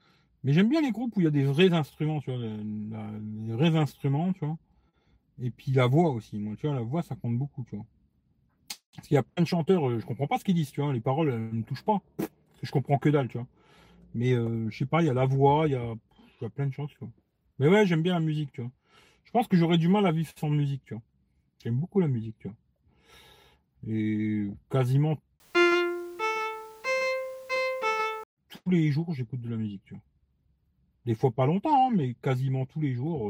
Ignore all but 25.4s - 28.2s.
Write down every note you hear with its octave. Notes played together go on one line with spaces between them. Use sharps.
F4
A4
C5
C5
A4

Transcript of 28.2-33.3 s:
tous les jours, j'écoute de la musique, tu vois. Des fois pas longtemps, hein, mais quasiment tous les jours.